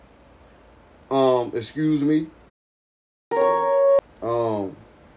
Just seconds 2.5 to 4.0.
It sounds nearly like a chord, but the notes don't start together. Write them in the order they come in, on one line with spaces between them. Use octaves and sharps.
A#4 C#5 C#6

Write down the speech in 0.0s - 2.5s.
Um, excuse me.